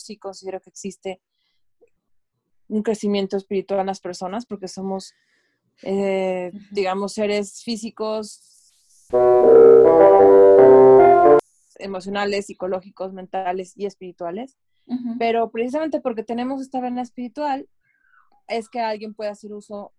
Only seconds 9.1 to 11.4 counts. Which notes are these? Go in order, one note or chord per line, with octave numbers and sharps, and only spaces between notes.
B2
C2
E3
G3
G2
C3
F4
D3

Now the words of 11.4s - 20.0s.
emocionales, psicológicos, mentales y espirituales. Pero precisamente porque tenemos esta vena espiritual, es que alguien puede hacer uso,